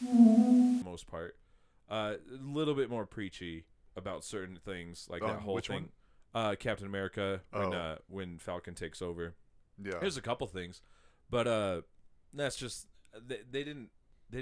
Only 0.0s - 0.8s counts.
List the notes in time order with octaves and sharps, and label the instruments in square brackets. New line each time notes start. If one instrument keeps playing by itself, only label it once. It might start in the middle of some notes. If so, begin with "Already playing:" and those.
[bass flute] B3
A#3
A3
B3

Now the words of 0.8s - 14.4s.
most part. Uh, a little bit more preachy about certain things, like that Um, whole thing. Uh, Captain America when Oh. uh, when Falcon takes over. Yeah. There's a couple things, but uh, that's just they, they didn't they